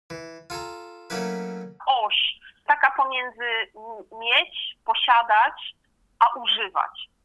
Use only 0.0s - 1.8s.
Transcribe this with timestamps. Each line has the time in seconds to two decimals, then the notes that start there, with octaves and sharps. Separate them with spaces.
0.10 E3
0.50 F4 A4 G#5 A#5
1.10 F#3 A3 A#3 C#4 E4 B4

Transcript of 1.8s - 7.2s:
oś, taka pomiędzy mieć, posiadać, a używać.